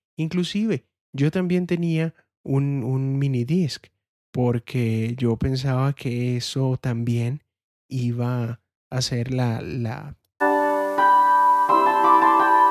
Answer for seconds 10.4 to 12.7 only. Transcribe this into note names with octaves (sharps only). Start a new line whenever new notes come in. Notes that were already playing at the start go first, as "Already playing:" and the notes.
Already playing: G3 D4 F#5 A5
G5 B5
G3 C4 E4 C6 E6
A5 C6
B5 D6
A5 C6
G5 B5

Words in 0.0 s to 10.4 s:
Inclusive yo también tenía un, mini disc porque yo pensaba que eso también iba a ser la, la